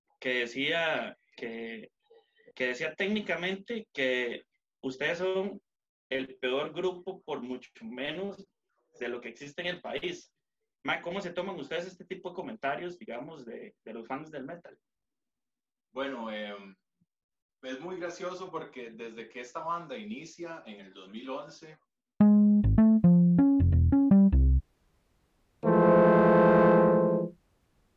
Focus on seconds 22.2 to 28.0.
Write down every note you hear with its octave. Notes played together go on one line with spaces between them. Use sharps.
G#3
G#1
A3
F3
C#4
F1
E1
C#4
G3
C2
E3 F3 G#3 A3 C5